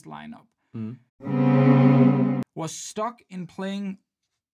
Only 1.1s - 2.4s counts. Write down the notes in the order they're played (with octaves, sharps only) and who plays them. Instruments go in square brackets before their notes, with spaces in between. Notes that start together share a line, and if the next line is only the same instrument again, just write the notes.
[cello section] C#3 G3 B3 C4